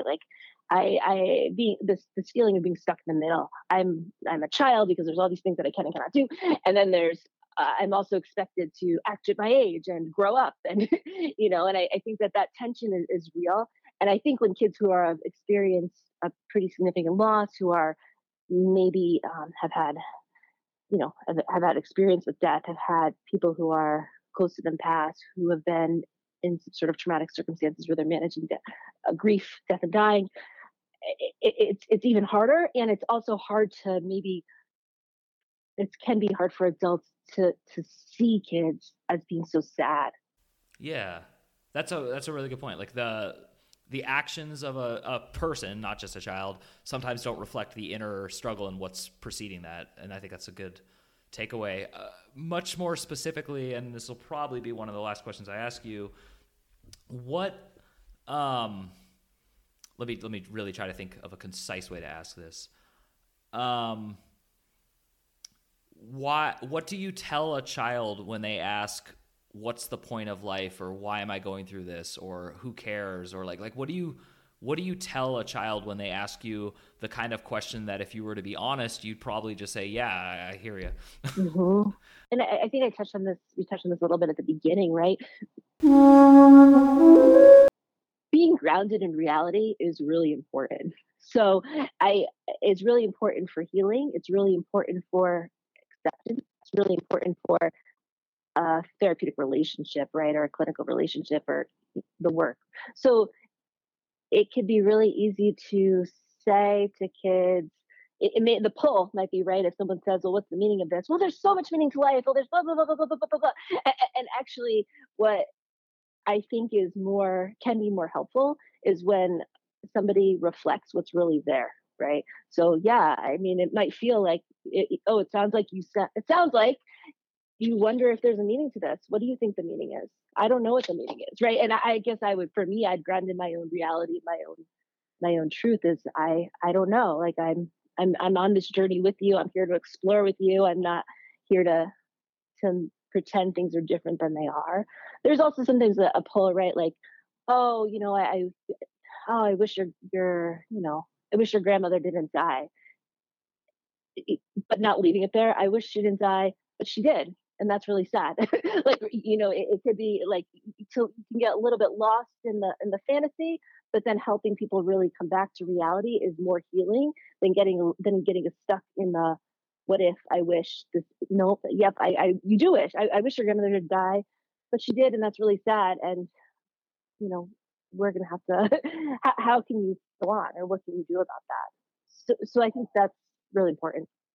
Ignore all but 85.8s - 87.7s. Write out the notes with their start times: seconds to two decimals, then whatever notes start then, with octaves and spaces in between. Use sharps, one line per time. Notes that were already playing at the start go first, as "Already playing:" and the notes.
85.83 D#4
85.87 C#4
86.74 C4
86.79 C#4
86.98 E4
87.16 C5
87.35 C#5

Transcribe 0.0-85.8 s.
Like I, I being this this feeling of being stuck in the middle. I'm I'm a child because there's all these things that I can and cannot do, and then there's uh, I'm also expected to act at my age and grow up, and you know, and I, I think that that tension is, is real. And I think when kids who are experienced a pretty significant loss, who are maybe um, have had, you know, have, have had experience with death, have had people who are close to them pass, who have been in some sort of traumatic circumstances where they're managing de- uh, grief, death, and dying. It, it, it's it's even harder, and it's also hard to maybe. It can be hard for adults to to see kids as being so sad. Yeah, that's a that's a really good point. Like the the actions of a, a person, not just a child, sometimes don't reflect the inner struggle and what's preceding that. And I think that's a good takeaway. Uh, much more specifically, and this will probably be one of the last questions I ask you. What, um, let me let me really try to think of a concise way to ask this. Um, why? What do you tell a child when they ask, what's the point of life or why am I going through this or who cares or like like what do you what do you tell a child when they ask you the kind of question that if you were to be honest you'd probably just say yeah I, I hear you mm-hmm. and I, I think I touched on this we touched on this a little bit at the beginning right?